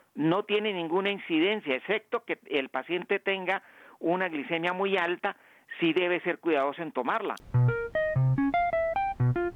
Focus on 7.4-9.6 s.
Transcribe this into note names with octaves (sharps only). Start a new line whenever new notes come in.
B2
A#4
D#5
C3
C#4
F5
E5
G5
B2
F4